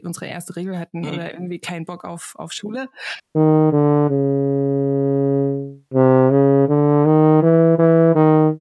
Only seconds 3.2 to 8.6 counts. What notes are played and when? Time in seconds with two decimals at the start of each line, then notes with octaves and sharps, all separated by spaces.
3.36 D#3
3.72 D3
4.10 C#3
5.94 C3
6.31 C#3
6.69 D3
7.05 D#3
7.43 E3
7.79 E3
8.15 D#3